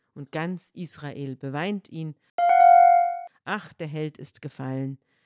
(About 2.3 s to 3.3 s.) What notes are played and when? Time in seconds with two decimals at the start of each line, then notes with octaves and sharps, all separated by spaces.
2.38 F5
2.49 F#5
2.60 F5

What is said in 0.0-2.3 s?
Und ganz Israel beweint ihn,